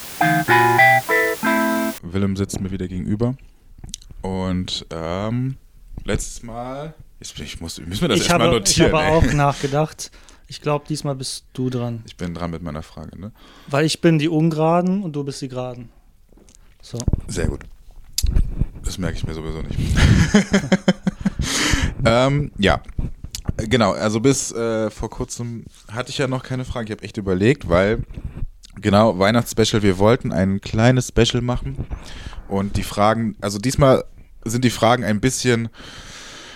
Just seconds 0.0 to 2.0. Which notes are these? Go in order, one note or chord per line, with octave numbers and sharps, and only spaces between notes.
D2 E3 D#4 F5
A#2 F4 F#4 G#5 B5
B2 E5 G5
E4 A4 B4
A3 C4 E4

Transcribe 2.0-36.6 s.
Willem sitzt mir wieder gegenüber. Und ähm, letztes Mal. Ich, ich muss, müssen wir das erstmal habe, notieren. Ich habe ey. auch nachgedacht. Ich glaube, diesmal bist du dran. Ich bin dran mit meiner Frage, ne? Weil ich bin die Ungeraden und du bist die Geraden. So. Sehr gut. Das merke ich mir sowieso nicht. ähm, ja, genau. Also bis äh, vor kurzem hatte ich ja noch keine Frage. Ich habe echt überlegt, weil genau Weihnachtsspecial. Wir wollten ein kleines Special machen und die Fragen. Also diesmal sind die Fragen ein bisschen